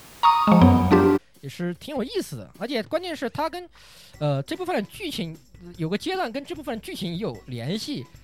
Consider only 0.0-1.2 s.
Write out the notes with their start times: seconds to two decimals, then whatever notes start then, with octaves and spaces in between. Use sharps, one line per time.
0.23 A#5 C#6 D#6
0.47 F3 G#3
0.61 F#2 F#3 B3
0.91 F#3 D4 F4 G4